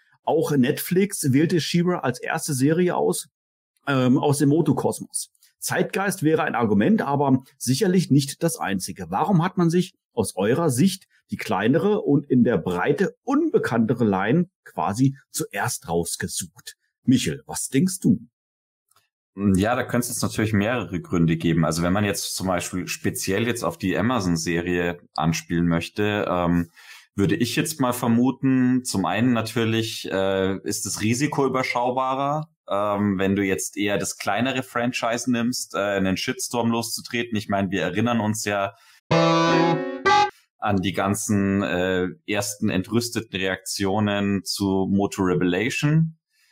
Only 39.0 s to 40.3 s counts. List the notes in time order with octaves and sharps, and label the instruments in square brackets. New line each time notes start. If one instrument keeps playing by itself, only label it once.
[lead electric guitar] E3 [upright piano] C5 D5 E5
[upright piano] C4 C#4 F#4
[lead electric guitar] G4 G#5 [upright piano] D6 G6 B6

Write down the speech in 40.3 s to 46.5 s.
an die ganzen äh, ersten entrüsteten Reaktionen zu Motor Revelation,